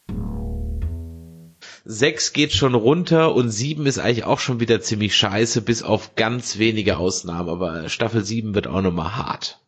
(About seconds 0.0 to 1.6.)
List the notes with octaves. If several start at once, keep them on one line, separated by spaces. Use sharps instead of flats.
D1 G1
E2